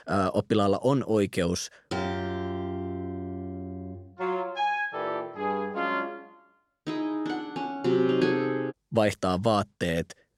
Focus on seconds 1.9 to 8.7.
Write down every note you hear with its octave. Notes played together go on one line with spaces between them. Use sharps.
F#2 F4 G4
F#3 F4
G#5
A#2 E3 D4 G4 A4 D5
G2 G#4
F#3 G#3 C#4 D4 F4
D#4 E4 G#4
D4 F#5
C#4
C3 F#3
D#4
G#4 A4 F#5 G#5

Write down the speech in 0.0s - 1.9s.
oppilaalla on oikeus